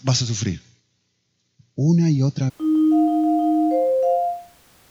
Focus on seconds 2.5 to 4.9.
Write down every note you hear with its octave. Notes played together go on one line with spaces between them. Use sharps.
D#4
D#4
F5
D#4
F5
D#4
F5
C5
C5
F5